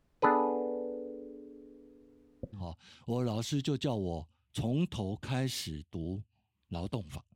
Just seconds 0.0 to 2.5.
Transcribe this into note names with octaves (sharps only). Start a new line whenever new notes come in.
B3 D4 G#4 A4 B4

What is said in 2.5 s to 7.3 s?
哈、哦，我老师就叫我从头开始读劳动法。